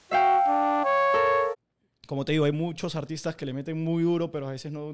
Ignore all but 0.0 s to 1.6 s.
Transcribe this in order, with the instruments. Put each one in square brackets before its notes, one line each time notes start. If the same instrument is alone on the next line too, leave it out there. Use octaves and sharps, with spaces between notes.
[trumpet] F#4 [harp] E5 F5 G5
[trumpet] D4
C#5
[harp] A4 A#4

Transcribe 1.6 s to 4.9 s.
Como te digo, hay muchos artistas que le meten muy duro, pero a veces no,